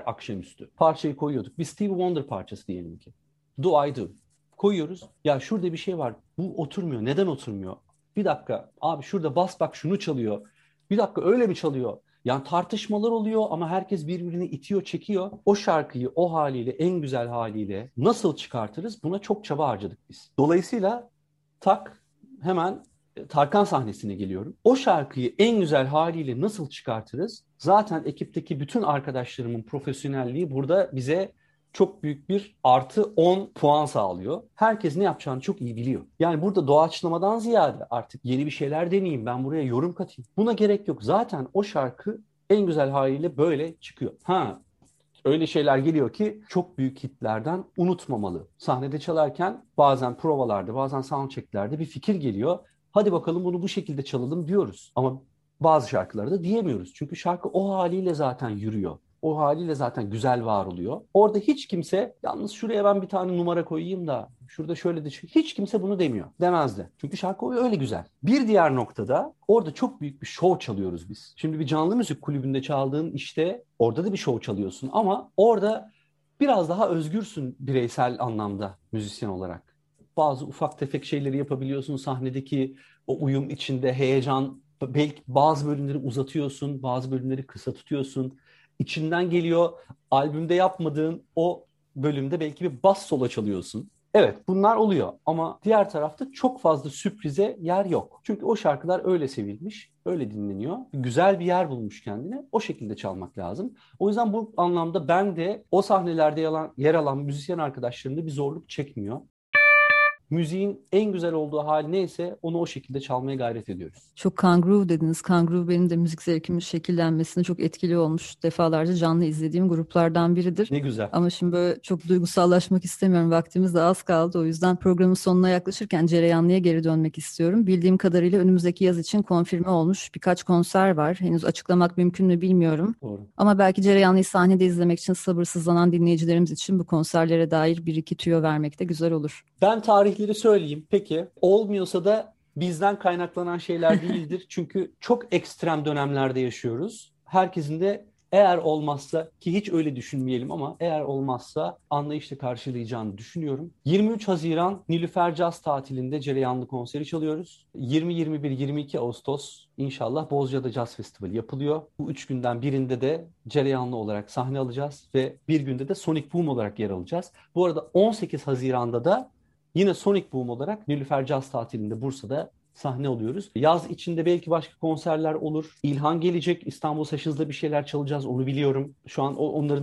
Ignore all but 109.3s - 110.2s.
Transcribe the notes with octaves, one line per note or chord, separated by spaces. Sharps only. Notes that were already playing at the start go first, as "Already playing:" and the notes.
D5
D5